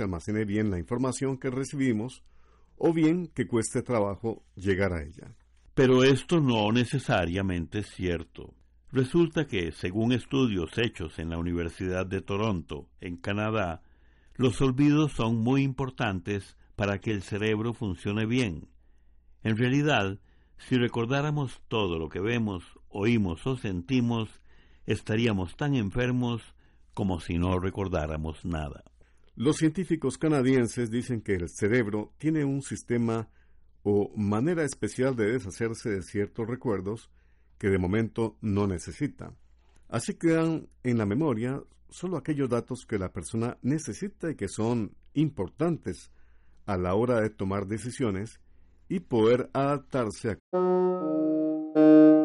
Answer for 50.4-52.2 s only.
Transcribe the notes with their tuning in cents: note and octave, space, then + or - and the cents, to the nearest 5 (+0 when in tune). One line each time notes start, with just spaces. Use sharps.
F#3 -25
D#3 +5
D#3 -10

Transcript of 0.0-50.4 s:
almacene bien la información que recibimos o bien que cueste trabajo llegar a ella. Pero esto no necesariamente es cierto. Resulta que, según estudios hechos en la Universidad de Toronto, en Canadá, los olvidos son muy importantes para que el cerebro funcione bien. En realidad, si recordáramos todo lo que vemos, oímos o sentimos, estaríamos tan enfermos como si no recordáramos nada. Los científicos canadienses dicen que el cerebro tiene un sistema o manera especial de deshacerse de ciertos recuerdos que de momento no necesita. Así quedan en la memoria solo aquellos datos que la persona necesita y que son importantes a la hora de tomar decisiones y poder adaptarse a